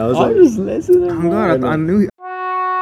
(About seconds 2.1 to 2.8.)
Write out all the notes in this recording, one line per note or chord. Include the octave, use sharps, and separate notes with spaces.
F#4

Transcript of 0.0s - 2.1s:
I was I'm like, just listening. Oh bro. God, I, th- I knew.